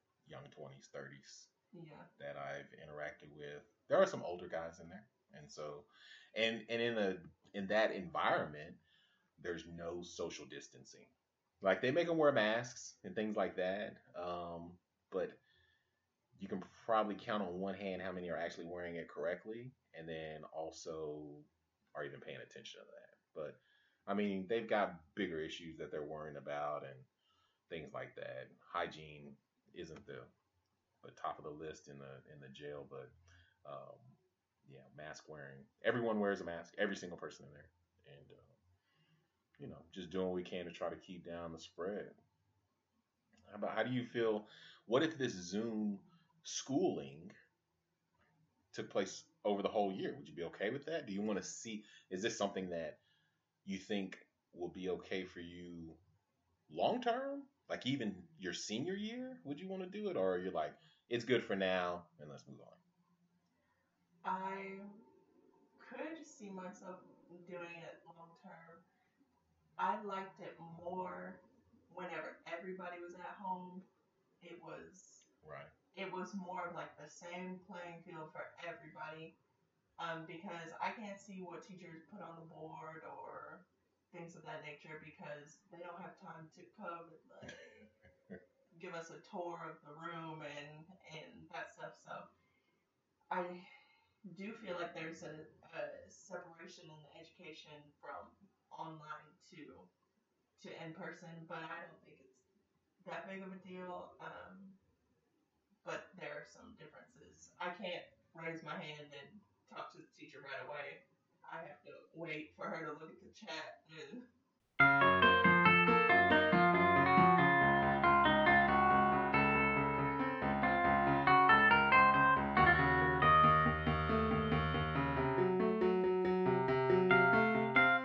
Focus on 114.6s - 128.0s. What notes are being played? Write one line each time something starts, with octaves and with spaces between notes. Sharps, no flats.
C#3 F5
F#2 C#5
A#3 C5
F3 C5
F3 A4
A#3 A4
F#2 F4
A#3 D#4
F3 F4
F#2 F4
C#3
F#4
F3
C#3 F4
C#2
C#2
C#2 F4
C#2 D#4
C#2 F4
C#2 F#4
C#2
C#3
C#2 A4
C#2
C#3
C#3
C4
C#2
C4 F4
C#2
C#3
C#3 F#4
C#2 A4
C#2 A#4
C#2 C5
C#3 C5
C#2
D#2 F#4
F4
C#3 F#4
D#2
D#2 D#5
D#2
D#2
D#2
A3
D#2
D#2
D#2
C#3
C3
F#3
A3
F#3
F#3
F#3
C3
C3
F#3
C3 F5
A3
C3
C4 F5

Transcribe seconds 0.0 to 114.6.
young 20s, 30s Yeah. that I've interacted with. There are some older guys in there. And so, and, and in a, in that environment, there's no social distancing. Like they make them wear masks and things like that. Um, but you can probably count on one hand how many are actually wearing it correctly, and then also are even paying attention to that. But I mean, they've got bigger issues that they're worrying about and things like that. Hygiene isn't the the top of the list in the in the jail, but um, yeah, mask wearing. Everyone wears a mask. Every single person in there, and uh, you know, just doing what we can to try to keep down the spread. How about how do you feel? What if this Zoom schooling took place over the whole year? Would you be okay with that? Do you want to see? Is this something that you think will be okay for you long term? Like even your senior year, would you want to do it, or you're like, it's good for now and let's move on? I could see myself doing it long term. I liked it more whenever everybody was at home. It was Right. it was more of like the same playing field for everybody. Um, because I can't see what teachers put on the board or things of that nature because they don't have time to come and like, give us a tour of the room and and that stuff. So I do feel like there's a, a separation in the education from online to to in person, but I don't think it's that big of a deal. Um, but there are some differences. I can't raise my hand and talk to the teacher right away. I have to wait for her to look at the chat and